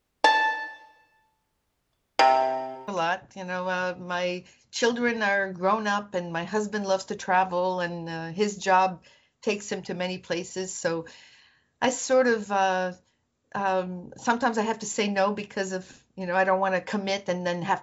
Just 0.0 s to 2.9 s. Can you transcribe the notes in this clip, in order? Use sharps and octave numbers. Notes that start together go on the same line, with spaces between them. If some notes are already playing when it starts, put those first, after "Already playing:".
A5
C3